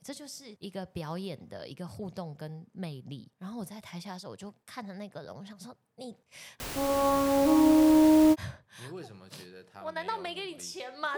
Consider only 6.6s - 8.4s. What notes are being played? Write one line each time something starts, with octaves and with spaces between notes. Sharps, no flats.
C#4
D#4